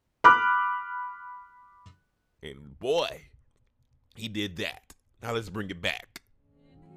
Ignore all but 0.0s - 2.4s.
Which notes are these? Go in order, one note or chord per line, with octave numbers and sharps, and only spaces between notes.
B5 D6 F6 F#6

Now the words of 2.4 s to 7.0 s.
and boy, he did that. Now let's bring it back.